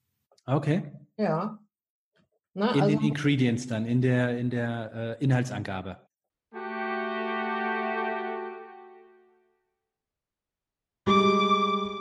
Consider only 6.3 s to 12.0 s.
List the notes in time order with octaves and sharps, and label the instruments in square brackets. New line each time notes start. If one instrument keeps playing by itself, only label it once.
[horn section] A3 F#4 G4
[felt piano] G3 G#3 G4 [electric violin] D6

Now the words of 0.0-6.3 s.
Okay. Ja. Na, in also, den Ingredients dann, in der, in der äh, Inhaltsangabe.